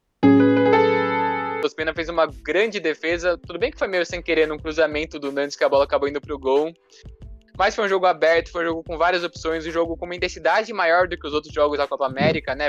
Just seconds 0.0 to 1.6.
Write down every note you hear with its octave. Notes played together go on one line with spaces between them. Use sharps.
A2 F#3 C#4 G#4
B4
B4
G#4
A4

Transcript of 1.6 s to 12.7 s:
O Ospina fez uma grande defesa. Tudo bem que foi meio sem querer num cruzamento do Nantes que a bola acabou indo pro gol. Mas foi um jogo aberto, foi um jogo com várias opções, um jogo com uma intensidade maior do que os outros jogos da Copa América, né?